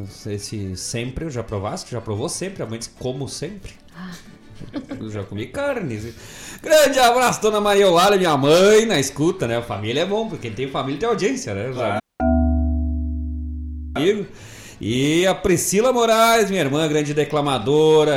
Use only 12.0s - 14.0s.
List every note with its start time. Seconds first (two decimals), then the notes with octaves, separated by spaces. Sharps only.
12.20 D2 B3 E5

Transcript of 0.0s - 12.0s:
Esse sempre, já provaste? Já provou sempre? A mãe disse, como sempre. Eu já comi carne. Grande abraço, dona Maria Eulália, minha mãe, na escuta, né? A família é bom, porque quem tem família tem audiência, né? Os Claro.